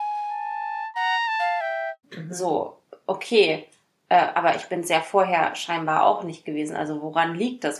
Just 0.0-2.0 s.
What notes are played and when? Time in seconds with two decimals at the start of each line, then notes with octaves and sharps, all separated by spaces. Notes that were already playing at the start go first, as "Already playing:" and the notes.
Already playing: G#5
0.31 A5
0.95 F#5 A#5
1.28 A5
1.39 F5
1.60 E5 G5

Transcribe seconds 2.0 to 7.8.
Mhm. So, okay, äh, aber ich bin sehr vorher scheinbar auch nicht gewesen. Also woran liegt das?